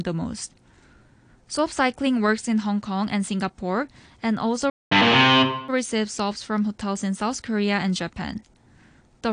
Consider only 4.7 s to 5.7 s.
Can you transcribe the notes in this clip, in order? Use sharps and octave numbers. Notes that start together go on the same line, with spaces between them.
G2
A#2
C3